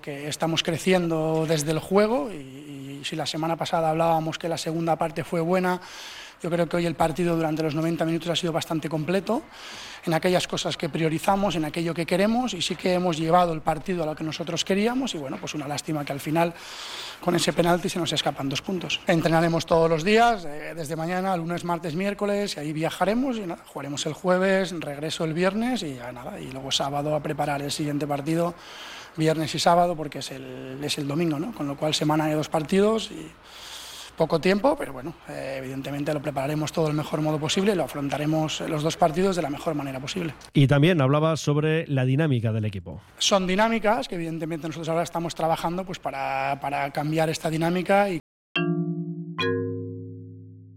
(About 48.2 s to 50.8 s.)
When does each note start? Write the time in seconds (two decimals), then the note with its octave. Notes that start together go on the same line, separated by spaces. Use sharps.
48.56 E3 F3 D4 F4
49.39 G#2 C4 F#4 A#4 G#6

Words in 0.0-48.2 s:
que estamos creciendo desde el juego y, y si la semana pasada hablábamos que la segunda parte fue buena, yo creo que hoy el partido durante los 90 minutos ha sido bastante completo en aquellas cosas que priorizamos, en aquello que queremos y sí que hemos llevado el partido a lo que nosotros queríamos y bueno, pues una lástima que al final con ese penalti se nos escapan dos puntos. Entrenaremos todos los días, eh, desde mañana, lunes, martes, miércoles, y ahí viajaremos y nada, jugaremos el jueves, regreso el viernes y nada, y luego sábado a preparar el siguiente partido, viernes y sábado, porque es el, es el domingo, ¿no? Con lo cual semana de dos partidos y poco tiempo, pero bueno, eh, evidentemente lo prepararemos todo el mejor modo posible y lo afrontaremos los dos partidos de la mejor manera posible. Y también hablaba sobre la dinámica del equipo. Son dinámicas que evidentemente nosotros ahora estamos trabajando pues para, para cambiar esta dinámica y